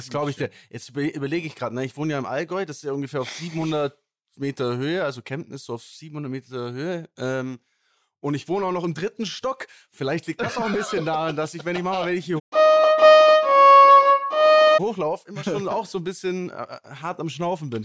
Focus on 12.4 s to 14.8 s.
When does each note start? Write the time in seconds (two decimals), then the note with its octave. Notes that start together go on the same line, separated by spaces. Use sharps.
12.55 D#5
13.00 D#5
13.45 C#5
14.34 D#5